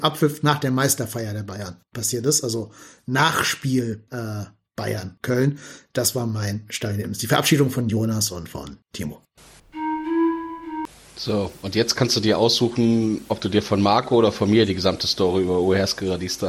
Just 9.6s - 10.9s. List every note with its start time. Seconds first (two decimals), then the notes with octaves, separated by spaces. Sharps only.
9.73 D#4
10.04 E4
10.64 D#4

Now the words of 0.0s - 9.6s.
Abpfiff nach der Meisterfeier der Bayern passiert ist. Also Nachspiel äh, Bayern Köln. Das war mein Stadionerlebnis. Die Verabschiedung von Jonas und von Timo.